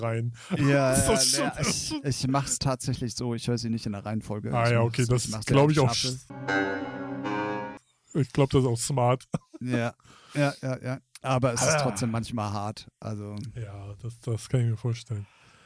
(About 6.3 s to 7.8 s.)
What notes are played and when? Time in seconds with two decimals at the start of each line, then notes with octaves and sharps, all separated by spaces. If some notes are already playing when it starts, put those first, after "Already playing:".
Already playing: C3 G3 C#4
6.48 G2
7.24 G#2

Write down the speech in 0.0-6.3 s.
rein. Ja, ja, ist schon- ja ich, ich mache es tatsächlich so. Ich höre sie nicht in der Reihenfolge. Ah Ich ja, mach's- okay, das mach's glaube ich auch.